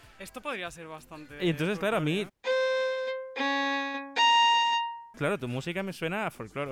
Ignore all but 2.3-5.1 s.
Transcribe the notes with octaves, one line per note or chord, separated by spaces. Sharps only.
C5
C#4
A#5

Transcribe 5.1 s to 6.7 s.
claro, tu música me suena a folclore.